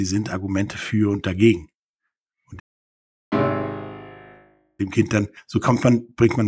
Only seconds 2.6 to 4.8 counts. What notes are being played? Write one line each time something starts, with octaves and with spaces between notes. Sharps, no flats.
G#1 G#2 C3 E5 C6